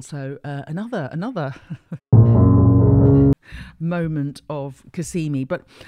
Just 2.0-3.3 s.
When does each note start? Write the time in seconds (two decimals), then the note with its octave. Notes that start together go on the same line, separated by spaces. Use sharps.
2.13 A#1 A#2
2.34 F#2
2.57 A#1 A#2
2.80 C#2 C#3
3.01 C#2 C#3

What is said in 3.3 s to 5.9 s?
moment of Cazimi, but